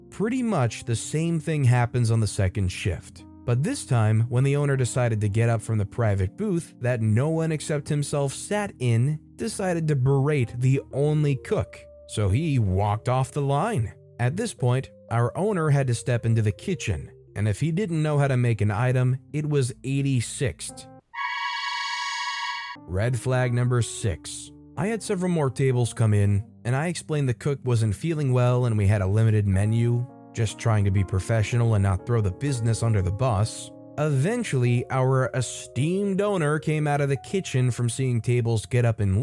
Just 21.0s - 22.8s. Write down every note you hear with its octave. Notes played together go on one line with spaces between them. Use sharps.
A#5 B5 C#6 G#6 C#7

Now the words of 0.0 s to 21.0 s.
Pretty much the same thing happens on the second shift. But this time, when the owner decided to get up from the private booth that no one except himself sat in, decided to berate the only cook. So he walked off the line. At this point, our owner had to step into the kitchen, and if he didn't know how to make an item, it was 86th.